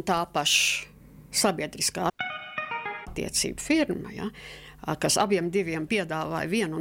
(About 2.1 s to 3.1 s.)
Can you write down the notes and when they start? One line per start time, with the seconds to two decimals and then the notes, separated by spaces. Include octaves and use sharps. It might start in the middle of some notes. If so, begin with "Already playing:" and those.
2.20 F#5
2.30 D#5
2.58 D#5
2.71 A#4
2.85 G#4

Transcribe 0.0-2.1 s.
tā paša sabiedriskā